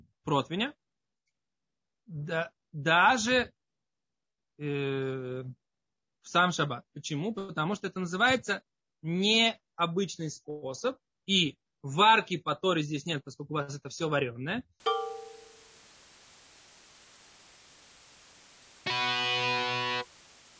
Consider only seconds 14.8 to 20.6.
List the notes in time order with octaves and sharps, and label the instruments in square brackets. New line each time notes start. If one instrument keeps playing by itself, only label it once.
[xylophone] A4 A#4 G5 D6
[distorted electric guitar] F#4 B4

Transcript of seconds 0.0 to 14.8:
противня, да, даже э, в сам шаббат. Почему? Потому что это называется необычный способ, и варки по Торе здесь нет, поскольку у вас это все вареное.